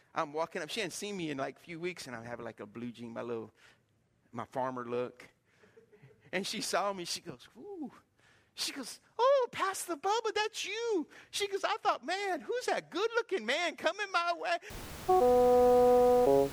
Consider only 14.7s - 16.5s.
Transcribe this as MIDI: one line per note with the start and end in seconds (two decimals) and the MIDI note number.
15.09 15.18 66
15.21 16.25 59
16.26 16.43 49